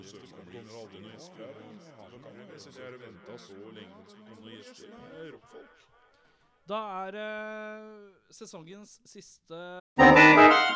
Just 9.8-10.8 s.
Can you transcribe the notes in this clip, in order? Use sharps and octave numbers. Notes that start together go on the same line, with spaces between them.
D#2 D3 B3 C4 A#5
D#3 D4 B4 A5 A#5 D6
D#4 G#4 A#4 E5
F5 F#5 C6 F6